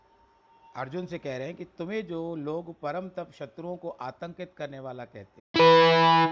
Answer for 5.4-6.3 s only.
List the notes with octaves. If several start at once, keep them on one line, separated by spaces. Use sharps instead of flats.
E4 B4